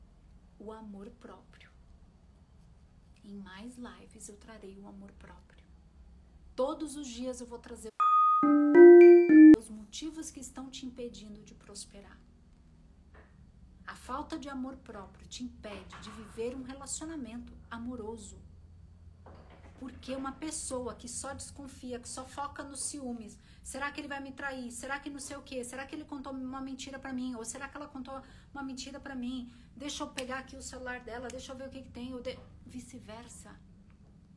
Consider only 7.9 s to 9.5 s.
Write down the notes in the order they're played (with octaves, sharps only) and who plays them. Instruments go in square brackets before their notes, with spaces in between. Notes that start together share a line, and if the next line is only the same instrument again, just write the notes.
[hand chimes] D#6
D4
F4
D7
D#4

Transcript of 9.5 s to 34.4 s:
os motivos que estão te impedindo de prosperar. A falta de amor próprio te impede de viver um relacionamento amoroso. Porque uma pessoa que só desconfia, que só foca nos ciúmes, será que ele vai me trair? Será que não sei o quê? Será que ele contou uma mentira para mim? Ou será que ela contou uma mentira para mim? Deixa eu pegar aqui o celular dela, deixa eu ver o que, que tem. De... Vice-versa.